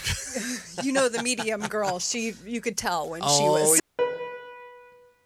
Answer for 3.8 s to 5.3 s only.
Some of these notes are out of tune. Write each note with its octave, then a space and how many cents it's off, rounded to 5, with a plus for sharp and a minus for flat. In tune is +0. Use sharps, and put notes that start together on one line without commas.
B4 -15